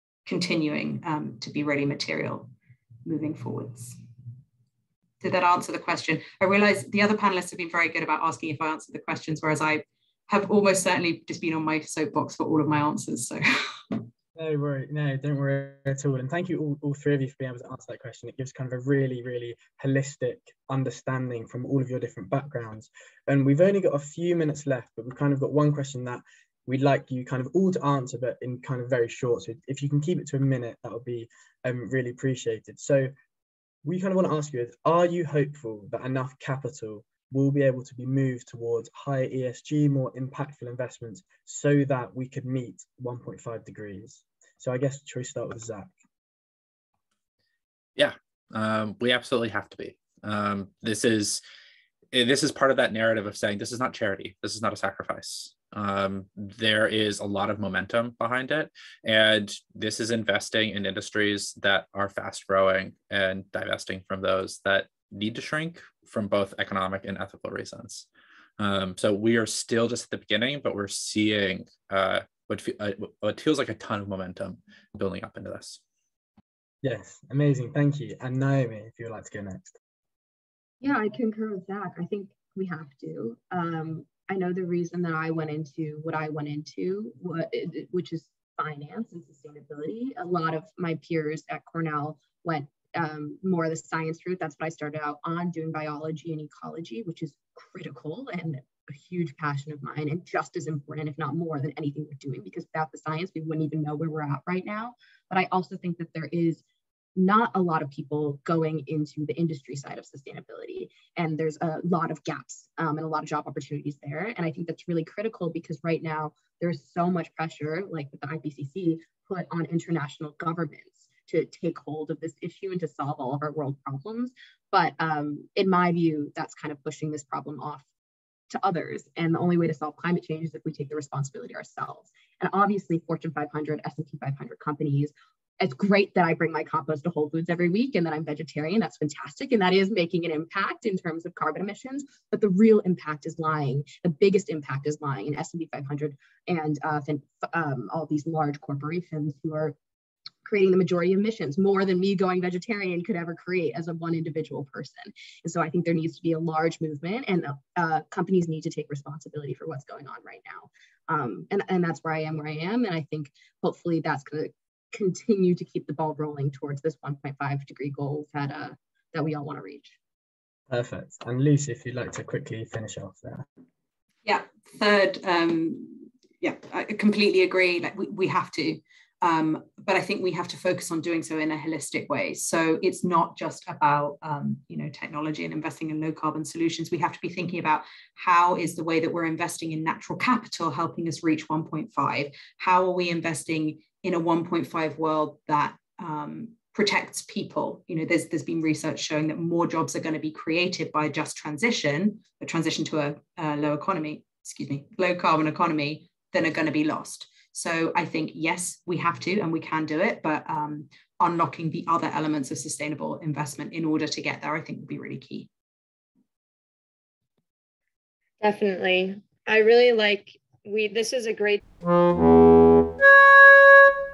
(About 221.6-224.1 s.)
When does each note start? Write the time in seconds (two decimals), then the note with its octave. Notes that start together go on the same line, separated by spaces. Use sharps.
221.83 F3
222.12 E2
223.01 C#5